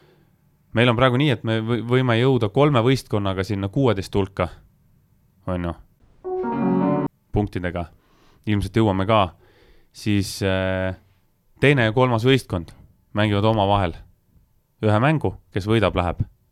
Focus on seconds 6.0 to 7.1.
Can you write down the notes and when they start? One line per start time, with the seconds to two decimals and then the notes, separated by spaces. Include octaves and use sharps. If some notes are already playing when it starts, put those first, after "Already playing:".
6.24 F#4
6.43 A#3
6.52 C#3
6.62 F#3
6.81 D3 D4